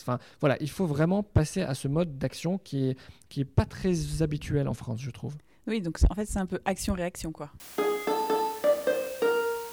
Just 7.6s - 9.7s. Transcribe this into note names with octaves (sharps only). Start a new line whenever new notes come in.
G#4
A4
A4
D5
C5
A#4